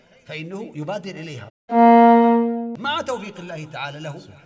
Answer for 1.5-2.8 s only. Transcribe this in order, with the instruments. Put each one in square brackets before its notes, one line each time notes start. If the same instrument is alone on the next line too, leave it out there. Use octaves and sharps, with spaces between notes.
[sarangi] A#3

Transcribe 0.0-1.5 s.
فإنه يبادر إليها.